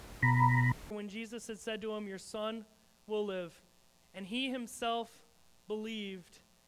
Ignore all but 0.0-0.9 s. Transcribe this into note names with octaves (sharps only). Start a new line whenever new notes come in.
B2 A#5 B5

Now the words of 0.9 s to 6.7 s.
when Jesus had said to him, Your son will live. And he himself believed,